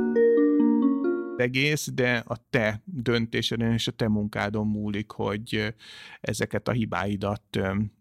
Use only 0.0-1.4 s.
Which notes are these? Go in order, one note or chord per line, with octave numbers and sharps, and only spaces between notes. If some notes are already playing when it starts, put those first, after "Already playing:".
Already playing: A#3 D4 F#4
A#4
D4
A#3
C#4
F4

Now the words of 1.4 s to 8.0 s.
egész, de a te döntéseden és a te munkádon múlik, hogy ezeket a hibáidat